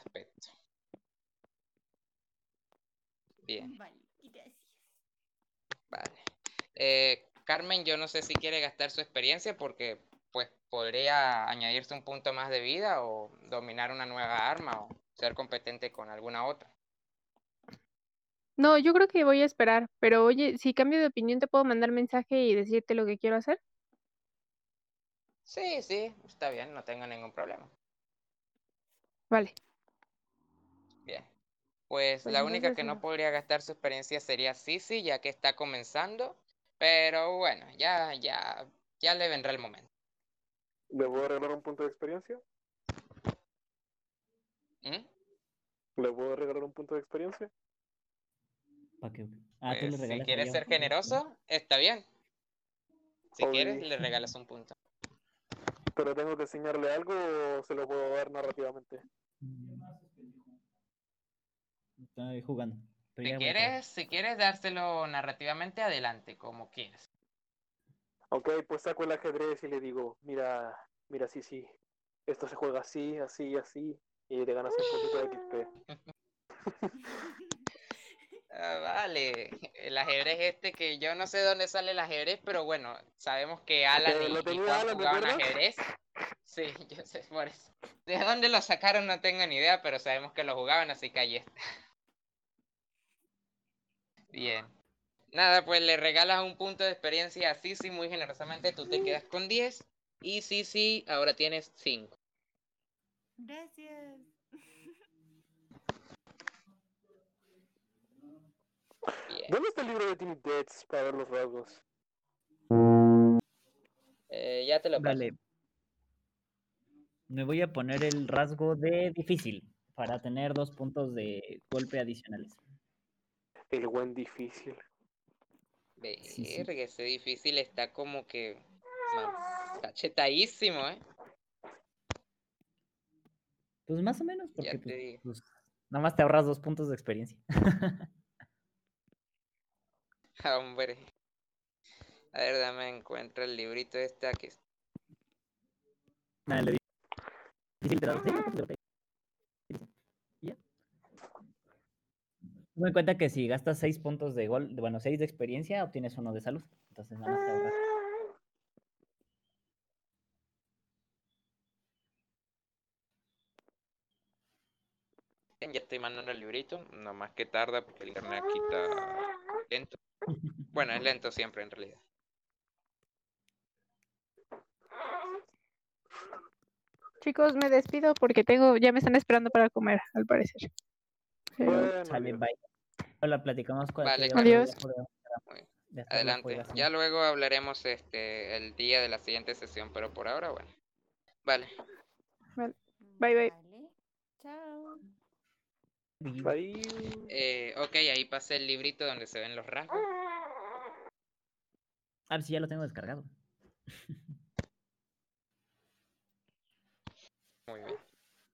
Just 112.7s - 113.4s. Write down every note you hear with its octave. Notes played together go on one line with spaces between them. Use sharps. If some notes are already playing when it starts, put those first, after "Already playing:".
Already playing: A#2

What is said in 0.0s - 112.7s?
aspecto. Bien, Vale, gracias. vale. Eh, Carmen, yo no sé si quiere gastar su experiencia porque pues podría añadirse un punto más de vida o dominar una nueva arma o ser competente con alguna otra. No, yo creo que voy a esperar, pero oye, si cambio de opinión, ¿te puedo mandar mensaje y decirte lo que quiero hacer? Sí, sí, está bien, no tengo ningún problema. Vale. Bien. Pues Pues la única que no podría gastar su experiencia sería Sisi, ya que está comenzando. Pero bueno, ya, ya, ya le vendrá el momento. ¿Le puedo regalar un punto de experiencia? ¿Mm? ¿Le puedo regalar un punto de experiencia? ¿Para qué? Ah, tú Pues, le si quieres ser punto. generoso, está bien. Si quieres, le regalas un punto. ¿Pero tengo que enseñarle algo o se lo puedo dar narrativamente? Estoy jugando. Si quieres, si quieres dárselo narrativamente, adelante, como quieras. Ok, pues saco el ajedrez y le digo, mira, mira, sí, sí, esto se juega así, así, así, y te ganas un poquito de XP. Ah, vale, el ajedrez este que yo no sé dónde sale el ajedrez, pero bueno, sabemos que Alan Eh, y, lo y tenía Juan Alan, jugaban ajedrez. Sí, yo sé por eso. ¿De dónde lo sacaron? No tengo ni idea, pero sabemos que lo jugaban, así que ahí está. Bien. Nada, pues le regalas un punto de experiencia a Sisi muy generosamente, tú te quedas con 10 y Sisi ahora tienes 5. Gracias. Bien. ¿Dónde está el libro de Timmy Deads para ver los rasgos?